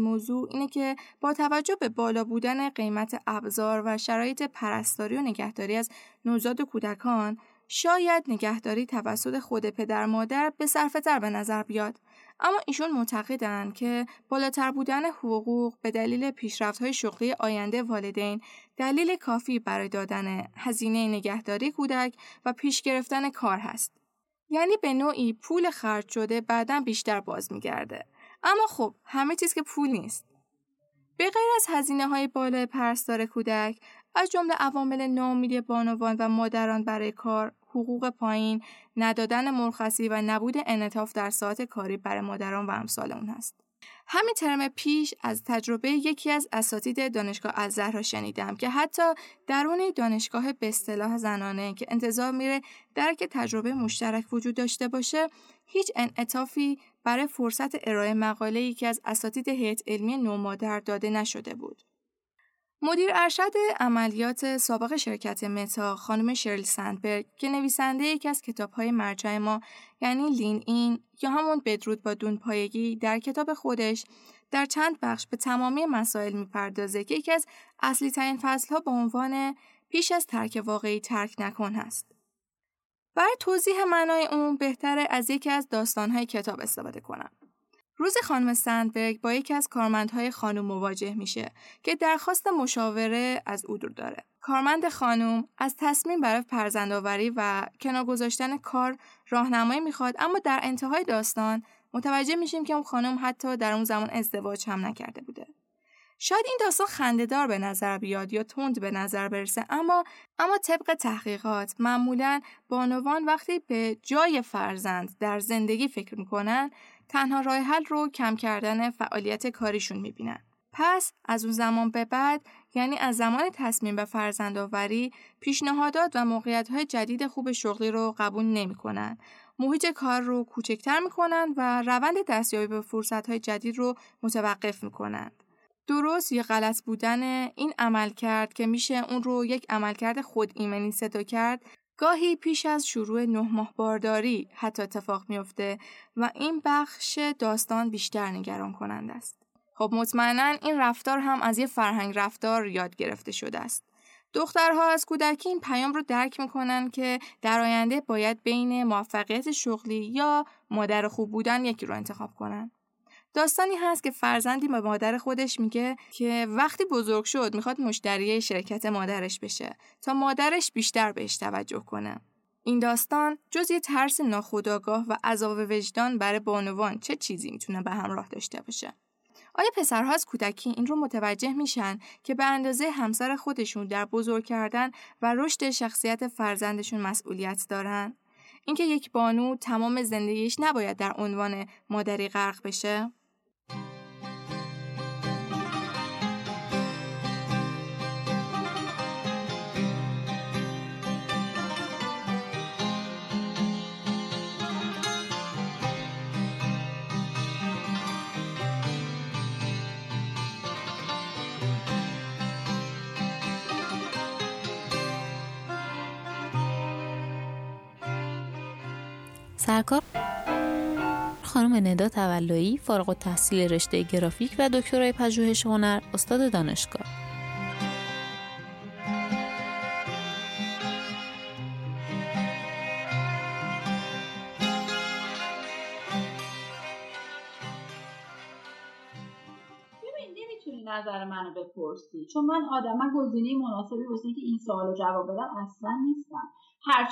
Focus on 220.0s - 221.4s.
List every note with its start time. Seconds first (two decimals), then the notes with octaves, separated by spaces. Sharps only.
220.15 G3 A3 F5
220.46 B3 D#4 C5 D5 E5 G#5
220.97 C3 F#4 A5 F6